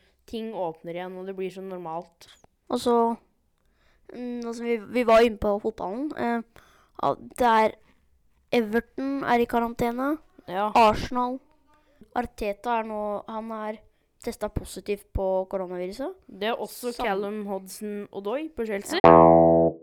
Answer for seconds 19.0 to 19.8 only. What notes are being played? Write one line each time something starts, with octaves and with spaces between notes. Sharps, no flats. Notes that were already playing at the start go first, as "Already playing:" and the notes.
E2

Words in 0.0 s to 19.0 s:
ting åpner igjen og det blir som normalt. Og så, mm, altså vi, vi var inne på fotballen, Uh, der det er Everton er i karantene, Ja. Arsenal, Arteta er nå, han er testa positivt på koronaviruset. Det er også Sam- Callum Hodson Odoi på Chelsea.